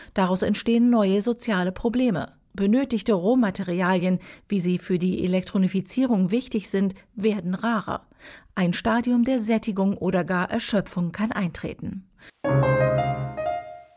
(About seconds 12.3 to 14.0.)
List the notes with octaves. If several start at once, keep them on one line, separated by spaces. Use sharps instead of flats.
C#2 C3 D#3 C#5
C5
D#5
F5
D#5
F5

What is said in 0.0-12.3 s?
Daraus entstehen neue soziale Probleme. Benötigte Rohmaterialien, wie sie für die Elektronifizierung wichtig sind, werden rarer. Ein Stadium der Sättigung oder gar Erschöpfung kann eintreten.